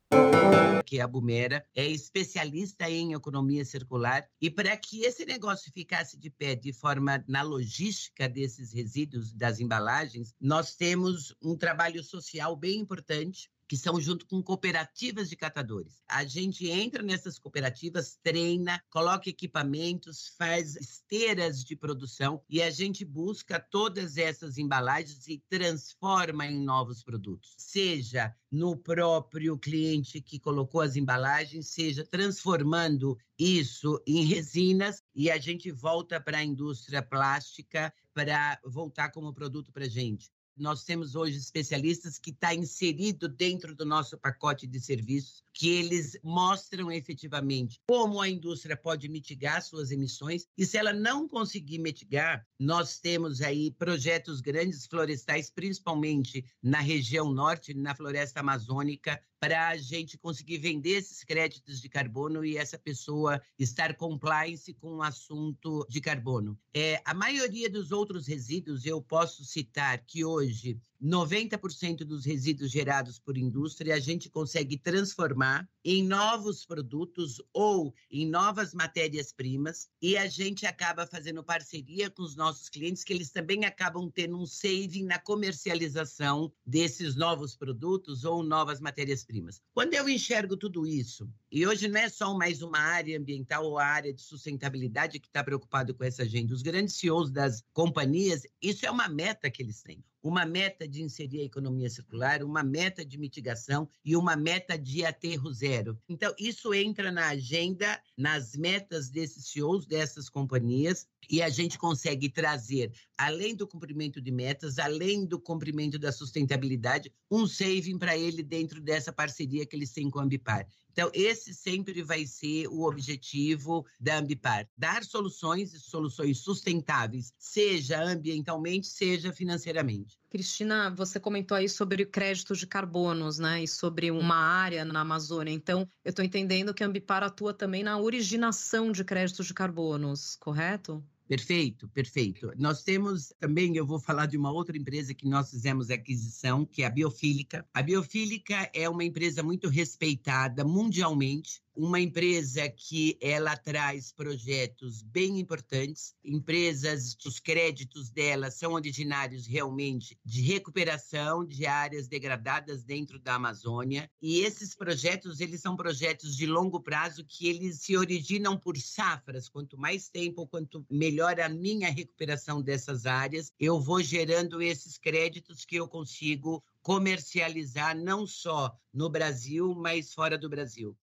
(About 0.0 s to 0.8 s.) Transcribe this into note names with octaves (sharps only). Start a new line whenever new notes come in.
D3 C4
E3
G3
E3